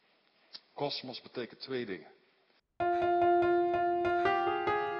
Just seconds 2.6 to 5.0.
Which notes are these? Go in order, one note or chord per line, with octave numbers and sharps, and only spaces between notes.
F4
F4
F4
F4
F4
F4
G4
G#4
G#4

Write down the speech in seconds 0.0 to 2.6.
Kosmos betekent twee dingen.